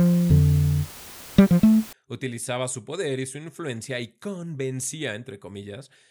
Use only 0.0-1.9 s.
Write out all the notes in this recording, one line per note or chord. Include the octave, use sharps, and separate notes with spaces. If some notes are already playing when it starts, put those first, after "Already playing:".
Already playing: F3
F2 D3
G3
F3
A3